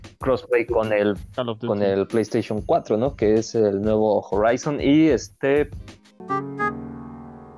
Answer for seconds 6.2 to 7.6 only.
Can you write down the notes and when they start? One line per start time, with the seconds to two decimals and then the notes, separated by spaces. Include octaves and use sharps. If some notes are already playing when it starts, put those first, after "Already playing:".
Already playing: F#3 A3
6.29 C#3 G4
6.59 D#2 G#4